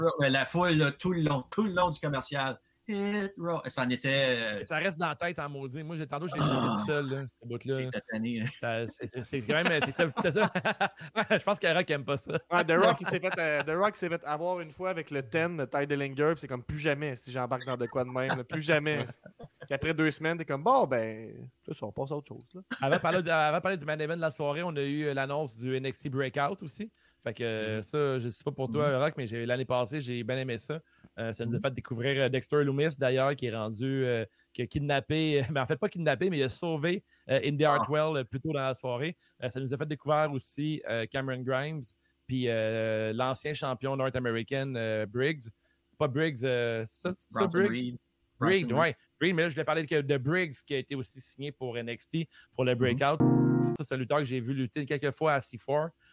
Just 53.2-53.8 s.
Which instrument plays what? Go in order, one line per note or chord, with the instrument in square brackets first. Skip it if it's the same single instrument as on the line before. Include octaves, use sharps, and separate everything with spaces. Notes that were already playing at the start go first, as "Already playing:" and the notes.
Already playing: [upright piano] C3 D#3 A#3 F4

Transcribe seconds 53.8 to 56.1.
Ça, c'est un lutteur que j'ai vu lutter quelques fois à C4.